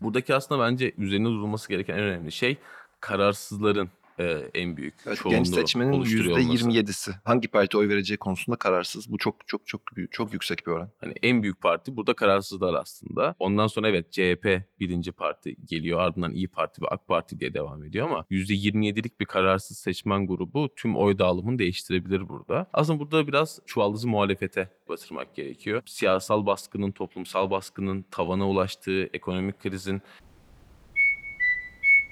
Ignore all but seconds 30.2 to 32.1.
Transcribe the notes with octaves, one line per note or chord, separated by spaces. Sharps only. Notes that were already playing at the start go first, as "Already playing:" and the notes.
C#7
B6
C#7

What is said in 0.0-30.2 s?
Buradaki aslında bence üzerine durulması gereken en önemli şey kararsızların e, en büyük Evet, çoğunluğu genç seçmenin oluşturuyor olması. %27'si hangi parti oy vereceği konusunda kararsız. Bu çok çok çok büyük, çok yüksek bir oran. Hani en büyük parti burada kararsızlar aslında. Ondan sonra evet CHP birinci parti geliyor. Ardından İyi Parti ve AK Parti diye devam ediyor ama %27'lik bir kararsız seçmen grubu tüm oy dağılımını değiştirebilir burada. Aslında burada biraz çuvaldızı muhalefete batırmak gerekiyor. Siyasal baskının, toplumsal baskının tavana ulaştığı, ekonomik krizin